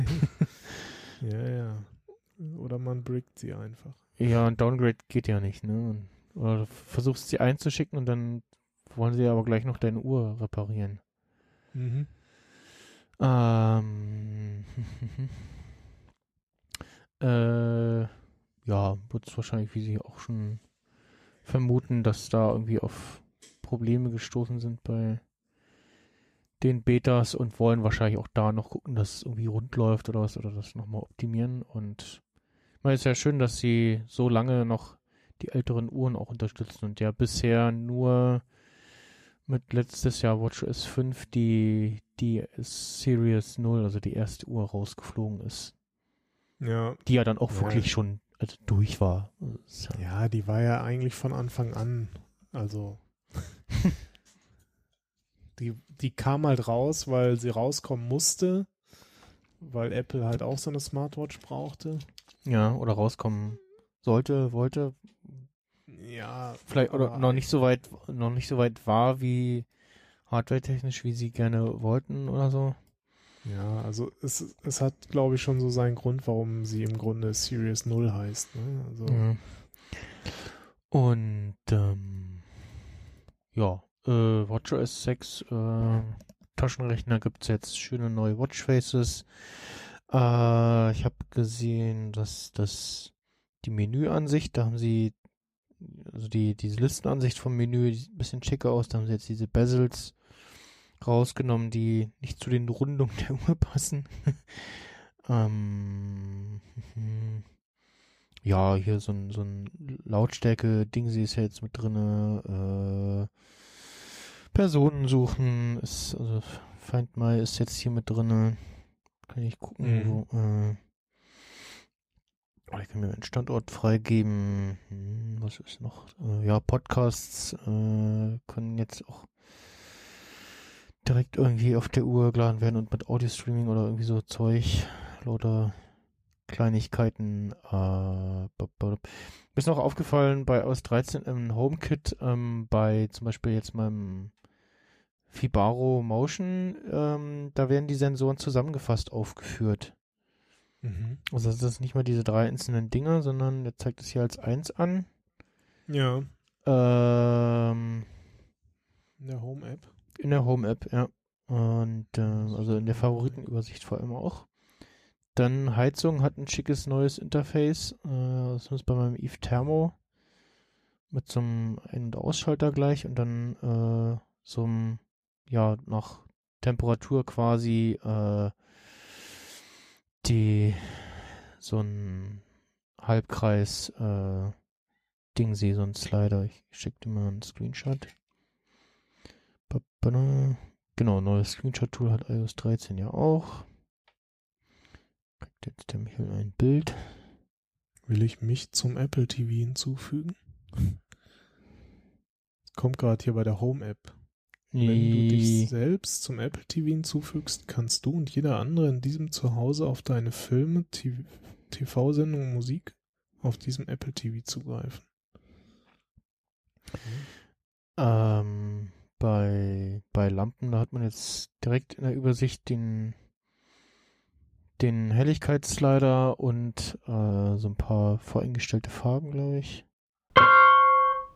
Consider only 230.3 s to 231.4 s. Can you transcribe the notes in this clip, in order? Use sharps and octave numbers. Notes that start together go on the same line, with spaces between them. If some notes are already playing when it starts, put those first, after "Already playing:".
C5 C#6 F6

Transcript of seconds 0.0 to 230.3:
Ja, ja. Oder man brickt sie einfach. Ja, ein Downgrade geht ja nicht, ne? Oder du versuchst sie einzuschicken und dann wollen sie aber gleich noch deine Uhr reparieren. Mhm. Ähm, äh, ja, wird es wahrscheinlich, wie Sie auch schon vermuten, dass da irgendwie auf Probleme gestoßen sind bei den Betas und wollen wahrscheinlich auch da noch gucken, dass es irgendwie rund läuft oder was oder das nochmal optimieren und ich meine, es ist ja schön, dass sie so lange noch die älteren Uhren auch unterstützen und ja bisher nur mit letztes Jahr WatchOS 5 die, die Series 0, also die erste Uhr rausgeflogen ist. Ja. Die ja dann auch Ja. wirklich schon also durch war. Also, ja- Ja, die war ja eigentlich von Anfang an, also die, die kam halt raus, weil sie rauskommen musste, weil Apple halt auch so eine Smartwatch brauchte. ja, oder rauskommen sollte, wollte, Ja, vielleicht oder noch nicht so weit, noch nicht so weit war, wie hardware-technisch, wie sie gerne wollten oder so. Ja, also es, es hat, glaube ich, schon so seinen Grund, warum sie im Grunde Series 0 heißt. Ne? Also, Ja. Und ähm, ja, äh, WatchOS 6 äh, Taschenrechner gibt's jetzt schöne neue Watchfaces. Äh, ich habe gesehen, dass das die Menüansicht, da haben sie also die diese Listenansicht vom Menü die sieht ein bisschen schicker aus. Da haben sie jetzt diese Bezels rausgenommen, die nicht zu den Rundungen der Uhr passen. ähm, ja, hier so ein, so ein Lautstärke-Ding, sie ist ja jetzt mit drinne. Äh, Personen suchen ist, also Find My ist jetzt hier mit drinne. Kann ich gucken, Mhm. wo, äh, oh, ich kann mir einen Standort freigeben. Hm, was ist noch? Äh, ja, Podcasts äh, können jetzt auch direkt irgendwie auf der Uhr geladen werden und mit Audio-Streaming oder irgendwie so Zeug, lauter Kleinigkeiten. Äh, mir ist noch aufgefallen bei aus 13 im HomeKit, ähm, bei zum Beispiel jetzt meinem Fibaro Motion, ähm, da werden die Sensoren zusammengefasst aufgeführt. Mhm. Also das ist nicht mal diese drei einzelnen Dinger, sondern der zeigt es hier als eins an. Ja, Ähm, in der Home-App. in der Home-App, ja. Und äh, also in der Favoritenübersicht vor allem auch. Dann Heizung hat ein schickes neues Interface. Äh, das ist bei meinem Eve Thermo mit so einem Ein- und Ausschalter gleich und dann äh, so einem, ja, nach Temperatur quasi äh, die so ein Halbkreis äh, Ding sehe, so ein Slider. Ich schick dir mal einen Screenshot. Genau, neues Screenshot-Tool hat iOS 13 ja auch. Kriegt jetzt der Michael ein Bild. Will ich mich zum Apple TV hinzufügen? Kommt gerade hier bei der Home-App. Wenn du dich selbst zum Apple TV hinzufügst, kannst du und jeder andere in diesem Zuhause auf deine Filme, TV-Sendungen, Musik auf diesem Apple TV zugreifen. Ähm, bei, bei Lampen, da hat man jetzt direkt in der Übersicht den, den Helligkeitsslider und äh, so ein paar voreingestellte Farben, glaube ich.